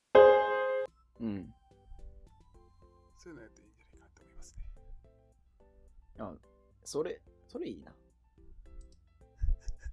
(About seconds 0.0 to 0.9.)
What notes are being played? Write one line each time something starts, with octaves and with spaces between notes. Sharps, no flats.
G#4 C5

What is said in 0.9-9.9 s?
うん。そういうのやっていいんじゃないかなと思いますね。あ、それ、それいいな。